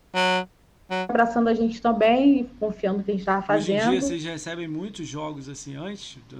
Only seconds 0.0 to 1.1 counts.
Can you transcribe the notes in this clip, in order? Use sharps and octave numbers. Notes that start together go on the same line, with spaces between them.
F#3
F#3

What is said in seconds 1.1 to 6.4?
abraçando a gente também, confiando no que a gente estava fazendo. Hoje em dia vocês recebem muitos jogos assim antes,